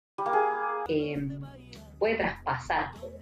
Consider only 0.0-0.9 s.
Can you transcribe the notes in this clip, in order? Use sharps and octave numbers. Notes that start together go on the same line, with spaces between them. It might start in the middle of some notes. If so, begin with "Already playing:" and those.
G3
A#3
G#4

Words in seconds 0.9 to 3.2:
eh, puede traspasar,